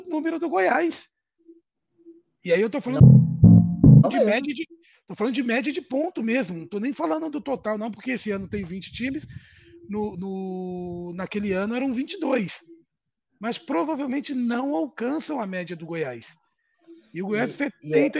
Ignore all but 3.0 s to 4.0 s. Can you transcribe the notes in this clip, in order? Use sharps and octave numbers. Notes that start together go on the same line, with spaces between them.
C3 E3 G#3 B3
A2 F3 A3 C#4
C3 D#3 G#3 C4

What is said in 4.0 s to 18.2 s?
não de mesmo. média de. Tô falando de média de ponto mesmo. Não tô nem falando do total, não, porque esse ano tem 20 times. No, no, naquele ano eram 22. Mas provavelmente não alcançam a média do Goiás. E o Goiás, e, 70,